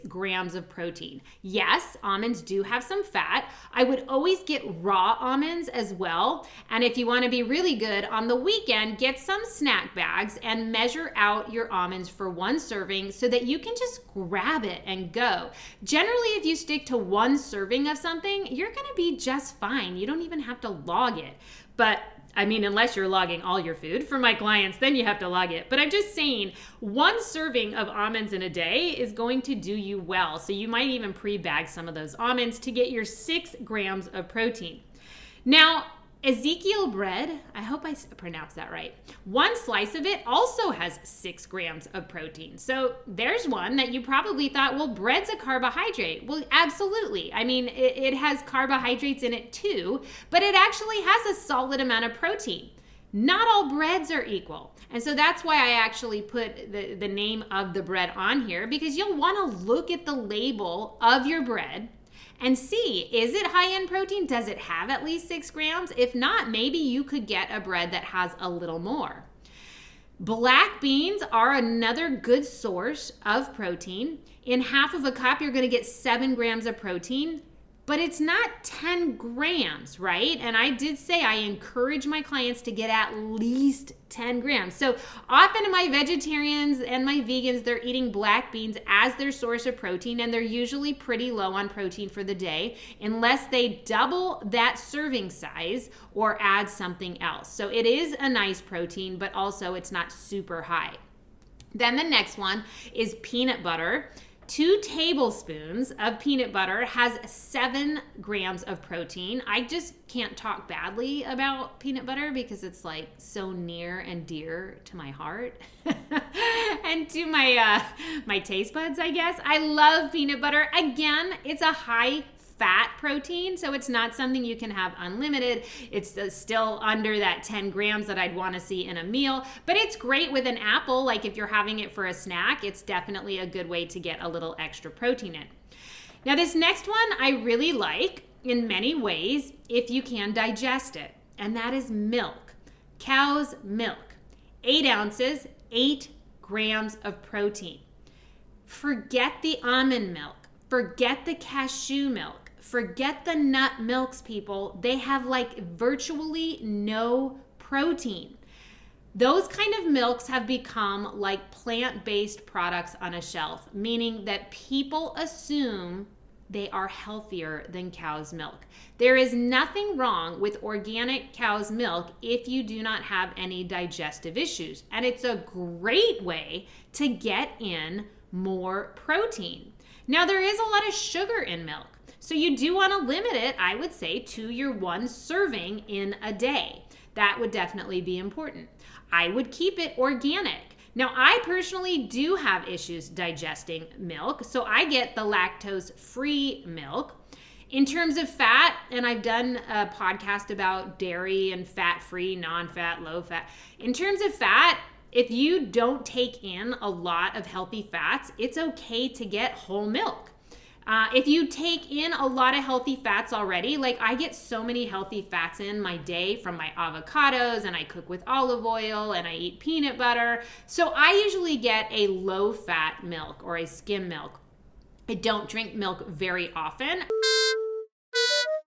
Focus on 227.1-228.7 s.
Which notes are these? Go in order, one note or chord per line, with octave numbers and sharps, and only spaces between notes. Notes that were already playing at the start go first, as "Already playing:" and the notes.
Already playing: A4
C5
A#4 B4
D5
D#5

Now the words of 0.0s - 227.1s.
grams of protein. Yes, almonds do have some fat. I would always get raw almonds as well. And if you want to be really good on the weekend, get some snack bags and measure out your almonds for one serving so that you can just grab it and go. Generally, if you stick to one serving of something, you're going to be just fine. You don't even have to log it. But I mean, unless you're logging all your food for my clients, then you have to log it. But I'm just saying, one serving of almonds in a day is going to do you well. So you might even pre bag some of those almonds to get your six grams of protein. Now, Ezekiel bread, I hope I pronounced that right. One slice of it also has six grams of protein. So there's one that you probably thought, well, bread's a carbohydrate. Well, absolutely. I mean, it, it has carbohydrates in it too, but it actually has a solid amount of protein. Not all breads are equal. And so that's why I actually put the, the name of the bread on here because you'll want to look at the label of your bread and see is it high in protein? Does it have at least six grams? If not, maybe you could get a bread that has a little more. Black beans are another good source of protein. In half of a cup, you're going to get seven grams of protein but it's not 10 grams, right? And I did say I encourage my clients to get at least 10 grams. So often my vegetarians and my vegans, they're eating black beans as their source of protein, and they're usually pretty low on protein for the day unless they double that serving size or add something else. So it is a nice protein, but also it's not super high. Then the next one is peanut butter. Two tablespoons of peanut butter has seven grams of protein. I just can't talk badly about peanut butter because it's like so near and dear to my heart and to my uh, my taste buds. I guess I love peanut butter. Again, it's a high fat protein. So it's not something you can have unlimited. It's uh, still under that 10 grams that I'd want to see in a meal, but it's great with an apple. Like if you're having it for a snack, it's definitely a good way to get a little extra protein in. Now, this next one I really like in many ways if you can digest it, and that is milk. Cow's milk, eight ounces, eight grams of protein. Forget the almond milk, forget the cashew milk Forget the nut milks, people. They have like virtually no protein. Those kind of milks have become like plant based products on a shelf, meaning that people assume they are healthier than cow's milk. There is nothing wrong with organic cow's milk if you do not have any digestive issues. And it's a great way to get in more protein. Now, there is a lot of sugar in milk. So you do want to limit it, I would say, to your one serving in a day. That would definitely be important. I would keep it organic. Now, I personally do have issues digesting milk, so I get the lactose free milk. In terms of fat, and I've done a podcast about dairy and fat free, non fat, low fat. In terms of fat, if you don't take in a lot of healthy fats, it's okay to get whole milk. Uh, if you take in a lot of healthy fats already, like I get so many healthy fats in my day from my avocados, and I cook with olive oil, and I eat peanut butter. So I usually get a low fat milk or a skim milk. I don't drink milk very often,